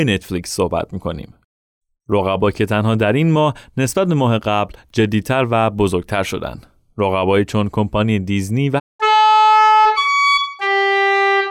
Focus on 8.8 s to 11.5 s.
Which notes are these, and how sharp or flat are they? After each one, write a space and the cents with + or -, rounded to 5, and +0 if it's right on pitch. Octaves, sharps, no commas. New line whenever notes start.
A4 -35
C#6 +35
G4 +10